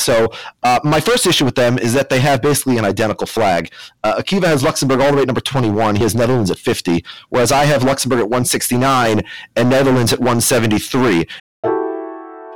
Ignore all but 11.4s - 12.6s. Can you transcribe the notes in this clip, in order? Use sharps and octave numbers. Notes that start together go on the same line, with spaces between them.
E4 F#4 G4 A4 E5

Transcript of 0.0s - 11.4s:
So uh, my first issue with them is that they have basically an identical flag. Uh, Akiva has Luxembourg all the way at number 21. He has Netherlands at 50, whereas I have Luxembourg at 169 and Netherlands at 173.